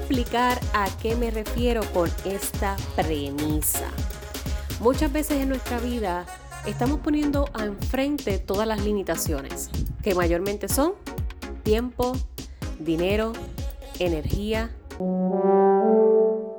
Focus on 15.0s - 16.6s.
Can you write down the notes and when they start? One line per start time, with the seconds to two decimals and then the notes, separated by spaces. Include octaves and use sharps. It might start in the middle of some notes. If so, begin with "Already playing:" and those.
Already playing: F#3
15.30 G3
15.81 A3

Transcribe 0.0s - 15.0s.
explicar a qué me refiero con esta premisa. Muchas veces en nuestra vida estamos poniendo enfrente todas las limitaciones, que mayormente son tiempo, dinero, energía